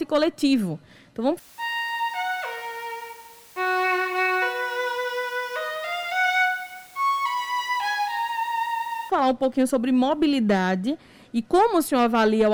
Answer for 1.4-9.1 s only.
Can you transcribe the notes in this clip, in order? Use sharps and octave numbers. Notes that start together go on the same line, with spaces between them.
A#5
F#5
A#4
F#4
F#4
B4
D#5
F5
F#5
C#6
B5
G#5
A#5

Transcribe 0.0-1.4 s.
coletivo. Então vamos